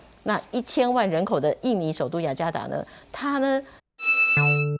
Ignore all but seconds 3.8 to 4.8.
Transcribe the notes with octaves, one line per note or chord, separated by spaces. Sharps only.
E6 E7
D3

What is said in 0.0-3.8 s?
那一千万人口的印尼首都雅加达呢，它呢